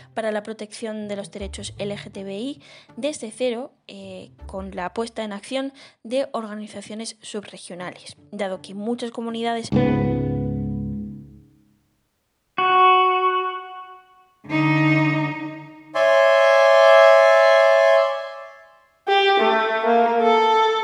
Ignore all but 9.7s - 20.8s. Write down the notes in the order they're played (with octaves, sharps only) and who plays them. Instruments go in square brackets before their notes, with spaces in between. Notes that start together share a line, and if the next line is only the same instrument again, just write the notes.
[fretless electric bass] C#2 G#2 B3
[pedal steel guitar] F#4
[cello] D3 D#4
[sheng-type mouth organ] C#5 D5 E5 G#5 C6
[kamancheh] G4
A3
A#3
A4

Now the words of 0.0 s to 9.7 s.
para la protección de los derechos LGTBI desde cero eh, con la puesta en acción de organizaciones subregionales, dado que muchas comunidades